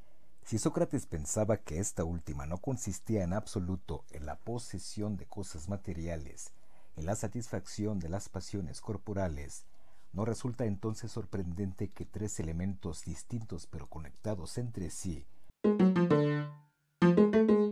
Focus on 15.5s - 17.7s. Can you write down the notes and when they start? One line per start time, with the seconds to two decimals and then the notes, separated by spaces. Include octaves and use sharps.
15.64 G#3
15.79 F#3
15.96 F3
16.10 D3
17.02 F3
17.17 G#3
17.33 A3
17.48 G#3